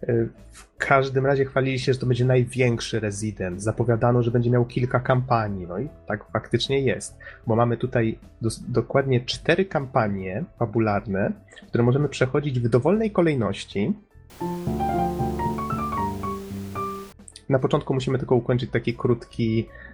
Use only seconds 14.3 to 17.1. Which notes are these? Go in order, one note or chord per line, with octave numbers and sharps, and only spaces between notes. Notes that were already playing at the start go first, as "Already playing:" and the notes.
F3 A5
D2
G5
F5
F3 G5
D2 G5
A#5
D2
C#6
D2 E6
D6
C#6
G2 A#5
G3 C#6
G2
G3 D6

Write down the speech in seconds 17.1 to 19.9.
Na początku musimy tylko ukończyć taki krótki.